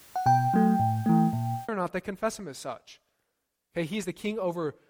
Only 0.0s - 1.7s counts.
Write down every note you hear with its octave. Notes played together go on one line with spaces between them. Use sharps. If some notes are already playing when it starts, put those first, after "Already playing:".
F#5
B2 G5
F#3 A3
A2
E3 A3
A#2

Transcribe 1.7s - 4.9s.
or not they confess him as such. Okay, he's the king over